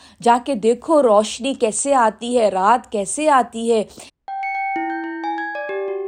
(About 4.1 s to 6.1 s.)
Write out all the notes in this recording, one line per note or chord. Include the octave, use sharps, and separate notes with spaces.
G5
C#7
G5
E4
G6
E4
G#5
G#6
D5
G4
F#4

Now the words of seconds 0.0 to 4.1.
جا کے دیکھو روشنی کیسے آتی ہے، رات کیسے آتی ہے،